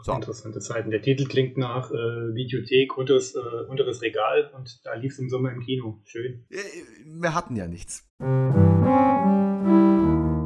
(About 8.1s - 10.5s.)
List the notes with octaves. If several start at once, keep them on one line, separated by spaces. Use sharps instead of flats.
C3
G2 E3
C4 C#4
G3
G3 E4
D#2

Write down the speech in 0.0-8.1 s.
So. Interessante Zeiten. Der Titel klingt nach äh, Videothek, unteres, äh, unteres Regal und da lief es im Sommer im Kino. Schön. Äh, wir hatten ja nichts.